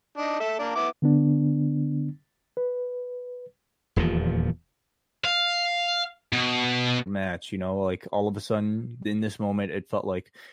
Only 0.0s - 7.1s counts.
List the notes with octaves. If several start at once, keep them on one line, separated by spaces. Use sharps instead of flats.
D4 D#4
A4 E5
A#3 D4 D5
B3 E4 D6
D3 B3 D4
B4
D#1 E2 A#2 F3
F5
B2